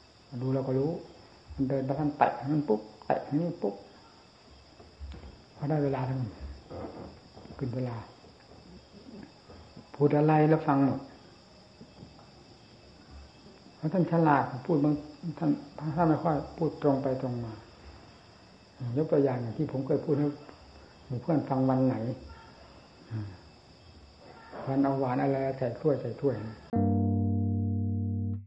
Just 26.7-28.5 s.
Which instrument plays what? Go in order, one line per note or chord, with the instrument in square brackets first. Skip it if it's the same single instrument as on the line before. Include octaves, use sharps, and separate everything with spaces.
[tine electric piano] G2 A#3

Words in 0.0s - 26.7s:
ดูเราก็รู้มันเดินแล้วท่านแตะมันปุ๊บแตะนี่ปุ๊บพอได้เวลาทั้งขึ้นเวลาพูดอะไรแล้วฟังหมดเพราะท่านฉลาดพูดบางท่านท่านไม่ค่อยพูดตรงไปตรงมายกตัวอย่างอย่างที่ผมเคยพูดให้เพื่อนฟังวันไหนวันเอาหวานอะไรใส่ถ้วยใส่ถ้วย